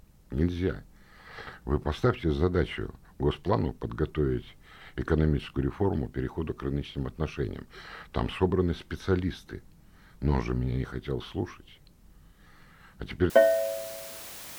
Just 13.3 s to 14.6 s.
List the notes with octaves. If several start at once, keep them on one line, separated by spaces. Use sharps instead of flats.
C#5 E5